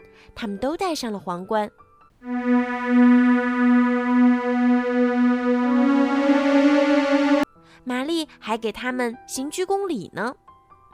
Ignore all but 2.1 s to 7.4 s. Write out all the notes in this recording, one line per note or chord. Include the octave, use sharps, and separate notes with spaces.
B3
C#4
D4
D4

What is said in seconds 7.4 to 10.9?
玛丽还给他们行鞠躬礼呢。